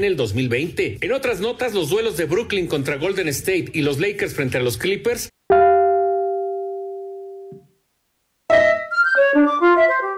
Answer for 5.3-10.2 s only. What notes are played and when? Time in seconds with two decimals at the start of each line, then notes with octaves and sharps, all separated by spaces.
5.50 G4 F5
8.50 D#5 E5 B6
8.91 F6
9.05 G6
9.17 C#5
9.32 D4
9.47 D6
9.60 F4
9.76 E5
9.88 C5
10.02 G4